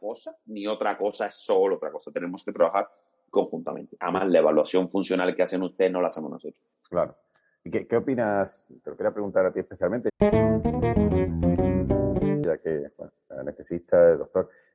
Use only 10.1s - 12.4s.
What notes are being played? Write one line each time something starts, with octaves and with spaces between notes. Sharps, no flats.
G#3
D#2 A2 A3
D#2 A#3
B3
A#2 A#3
E2 G#2 G#3
F#2 F#3
E2
F2 F3
C2 F#2 F#3
G2 B2 G3
F#3
D3 G3